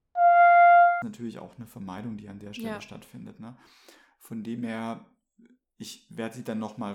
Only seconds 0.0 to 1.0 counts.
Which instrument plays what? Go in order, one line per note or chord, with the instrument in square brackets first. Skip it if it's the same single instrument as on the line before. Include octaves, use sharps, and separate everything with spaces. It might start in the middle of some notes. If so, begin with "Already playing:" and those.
[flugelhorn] F5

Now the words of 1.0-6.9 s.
natürlich auch eine Vermeidung, die an der Stelle ja. stattfindet. Ne? Von dem her, ich werde sie dann nochmal